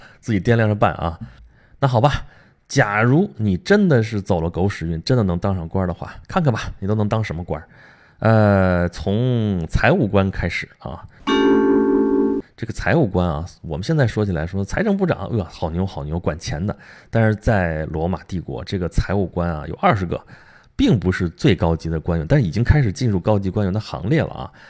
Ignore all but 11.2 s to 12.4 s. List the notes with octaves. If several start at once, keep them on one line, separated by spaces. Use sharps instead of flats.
A3 C#4 D4 F4 G4 A4